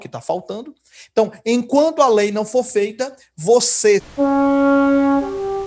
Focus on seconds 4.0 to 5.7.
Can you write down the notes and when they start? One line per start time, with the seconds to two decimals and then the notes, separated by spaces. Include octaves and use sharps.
4.19 C#4
5.21 G4